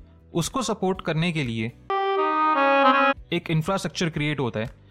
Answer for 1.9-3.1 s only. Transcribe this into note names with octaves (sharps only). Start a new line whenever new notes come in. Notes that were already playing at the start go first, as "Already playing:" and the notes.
Already playing: G4
D#4
C#4
C4
C#4